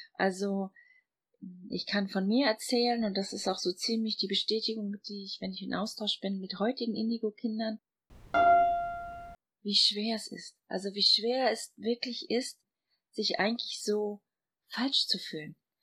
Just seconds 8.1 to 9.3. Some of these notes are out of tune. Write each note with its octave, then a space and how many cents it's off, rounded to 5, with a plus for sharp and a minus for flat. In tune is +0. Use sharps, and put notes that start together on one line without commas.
F5 -15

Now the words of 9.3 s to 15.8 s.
wie schwer es ist. Also wie schwer es wirklich ist, sich eigentlich so falsch zu fühlen.